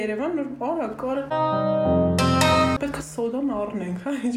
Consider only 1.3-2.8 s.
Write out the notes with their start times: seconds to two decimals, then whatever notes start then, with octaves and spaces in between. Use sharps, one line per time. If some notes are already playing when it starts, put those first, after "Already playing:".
Already playing: C3 C4 D#4
1.52 G3
1.85 F2
2.18 C3 C4
2.41 D#4
2.52 C3